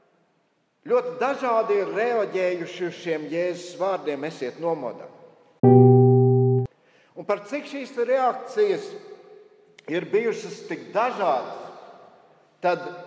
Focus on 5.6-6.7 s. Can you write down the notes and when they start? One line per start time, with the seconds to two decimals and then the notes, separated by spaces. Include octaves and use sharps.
5.63 B2 G4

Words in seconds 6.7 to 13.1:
Un par cik šīs reakcijas ir bijušas tik dažādas, tad